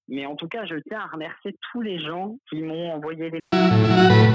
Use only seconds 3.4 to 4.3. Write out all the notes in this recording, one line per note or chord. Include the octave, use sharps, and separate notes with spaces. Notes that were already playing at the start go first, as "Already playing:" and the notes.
F#3 E4
A2
E4
F#3
F#4
A2 B4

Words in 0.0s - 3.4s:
mais en tout cas, je tiens à remercier tous les gens qui m'ont envoyé des